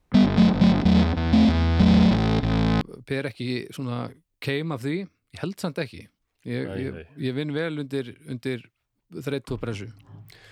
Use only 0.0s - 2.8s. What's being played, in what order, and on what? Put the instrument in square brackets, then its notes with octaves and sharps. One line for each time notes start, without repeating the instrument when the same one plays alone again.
[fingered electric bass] G3 B3
G1
F#3 A3
G1
F#3 A3
E2 F#3 A3
E2
A3 C4
E2
A1 F#3 A3
A1
A1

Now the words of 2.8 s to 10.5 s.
ber ekki svona keim af því ég held samt ekki ég, Nei, ég, nei. ég vinn vel undir, undir þreitt og pressu